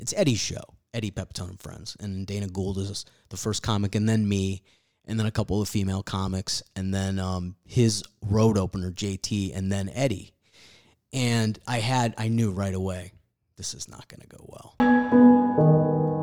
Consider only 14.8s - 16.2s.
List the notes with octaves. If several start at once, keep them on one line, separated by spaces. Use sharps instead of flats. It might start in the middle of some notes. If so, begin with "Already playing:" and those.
Already playing: B3 G#5 G#6
B3
D#3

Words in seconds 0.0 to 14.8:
it's Eddie's show, Eddie Pepitone and Friends. And Dana Gould is the first comic, and then me, and then a couple of female comics, and then um, his road opener, JT, and then Eddie. And I had, I knew right away, this is not going to go well.